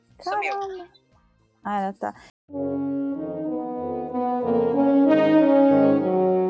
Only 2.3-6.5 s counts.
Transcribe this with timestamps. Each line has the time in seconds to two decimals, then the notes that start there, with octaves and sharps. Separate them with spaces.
2.51 F#2 C#3 C#4
3.15 F2 D#3 D#4
3.46 B3
3.78 F2 D#3
4.10 B3
4.42 F2 C#3 A#3
4.74 C#4
5.05 G#2 D#3 D#4
5.37 C#4
5.68 G#2 D#3
6.01 F#3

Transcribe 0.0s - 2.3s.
Sumiu. Ah, ela tá,